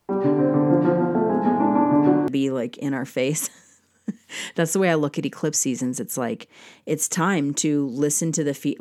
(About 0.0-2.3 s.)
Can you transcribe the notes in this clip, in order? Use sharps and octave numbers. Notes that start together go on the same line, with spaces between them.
G3
D3
C4
D3
F3
F3
F3
A3
G#3
G#3
D4
D4
D3
F#3